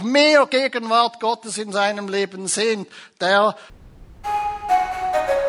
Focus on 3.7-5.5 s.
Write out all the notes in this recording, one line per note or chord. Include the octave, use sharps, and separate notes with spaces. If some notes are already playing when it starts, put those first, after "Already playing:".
G#5
F#5
F#5
D#5
C#5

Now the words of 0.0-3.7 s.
mehr Gegenwart Gottes in seinem Leben sehnt, der